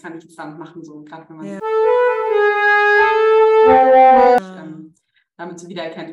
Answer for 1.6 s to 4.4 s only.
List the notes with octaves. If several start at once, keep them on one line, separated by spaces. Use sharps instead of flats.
A4
B4
A4
A4
G#4
G#4
A4
A4
C4
C4
B3